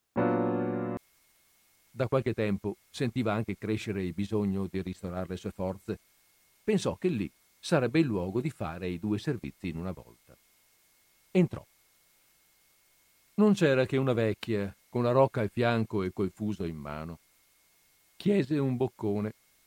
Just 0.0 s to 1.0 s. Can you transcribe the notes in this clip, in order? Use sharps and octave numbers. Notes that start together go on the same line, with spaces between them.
A#2 F#3 B3 D4 F4